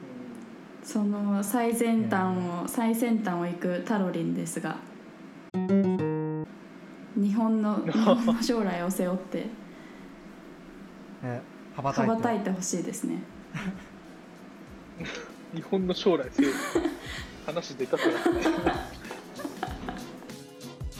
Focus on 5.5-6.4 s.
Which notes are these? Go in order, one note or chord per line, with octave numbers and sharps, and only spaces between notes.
F#3
G3
F#3
D#3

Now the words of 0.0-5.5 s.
その最先端を最先端を行くタロリンですが